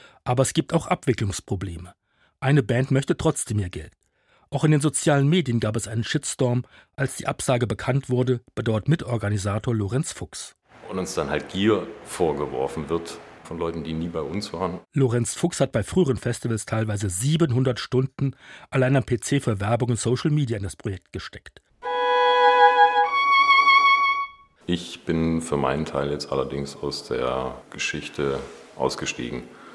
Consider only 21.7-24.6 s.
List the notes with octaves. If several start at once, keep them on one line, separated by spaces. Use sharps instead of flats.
B4 G#5
C#6